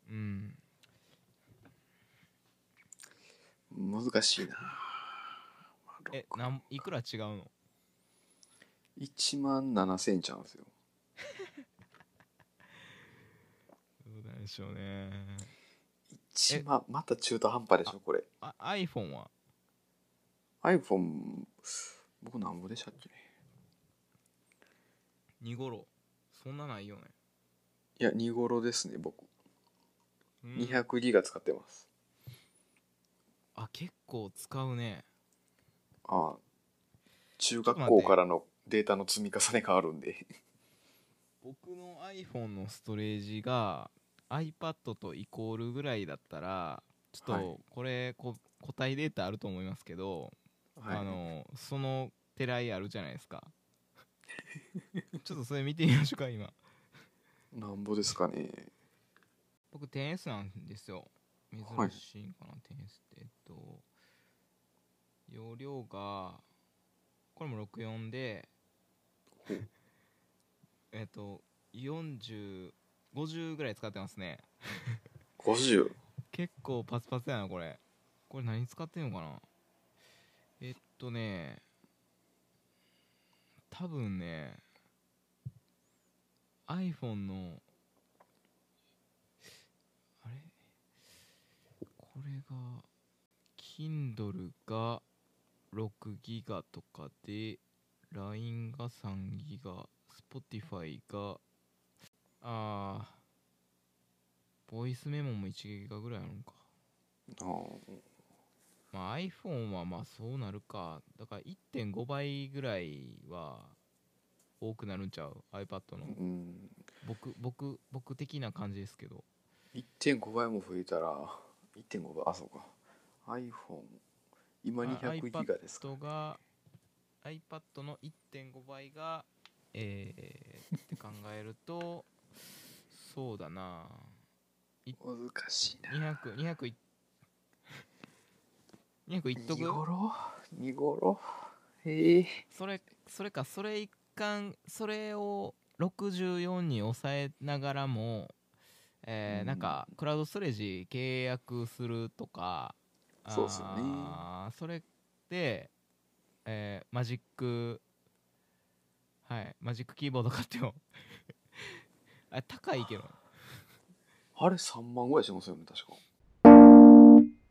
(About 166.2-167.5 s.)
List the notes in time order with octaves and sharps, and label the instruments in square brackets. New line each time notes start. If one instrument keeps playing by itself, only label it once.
[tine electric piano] A#3 D4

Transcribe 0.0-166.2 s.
うん。難しいな、まあえ6なんいくら違うの？1万7000円ちゃうんですよ。どうなんでしょうね。1万また中途半端でしょこれ。あ iPhone は？iPhone 僕なんぼでしたっけ？2頃 そんなないよね、いや2頃ですね僕。うん。200ギガ使ってます。あ結構使うね。ああ中学校からのデータの積み重ねがあるんで。僕の iPhone のストレージが iPad とイコールぐらいだったら ちょっはい。とこれ、こ個体データあると思いますけど、はい。あのそのテライあるじゃないですか。ちょっとそれ見てみましょうか今。なんぼですかね。僕 10S なんですよ。はい珍しいんかな、10S っ て。えっと容量が これも64で えっと 4050ぐらい使ってますね。50結構パツパツやなこれ。これ何使ってんのかな？とね多分ね iPhone の あれ？これが Kindle が 6ギガとかで LINE が3ギガ Spotify が あーボイスメモも1ギガぐらいあるんか。ああ まあ iPhone はまあそうなるか。だから1.5倍ぐらいは 多くなるんちゃう？iPad の。うん。僕僕僕的な感じですけど。1.5倍も増えたら 1.5倍あそうか。iPhone 今あ200ギガですか。iPad が iPad の1.5倍が えー、って考えるとそうだな。難しいな 200200い200いっとく？2頃？2頃？へえ。それそれかそれ一貫それを64に抑えながらも、えーうん。なんかクラウドストレージ契約するとかそうっすよね。それで、えーマジックはいマジックキーボード買ってもあれ高いけど。あれ3万ぐらいしますよね確か。